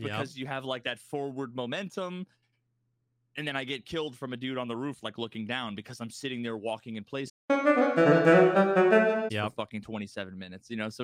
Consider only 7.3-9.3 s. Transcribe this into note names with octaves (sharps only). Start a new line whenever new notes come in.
C#4
D4
B3
C#4
E3
D3
E3
E3
F#3
G3
F#3
A3
A3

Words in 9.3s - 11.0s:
Yep. for fucking 27 minutes, you know. So